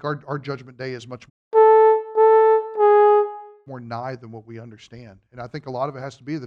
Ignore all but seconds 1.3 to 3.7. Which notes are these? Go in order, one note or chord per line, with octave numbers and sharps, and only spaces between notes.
A4
A4
G#4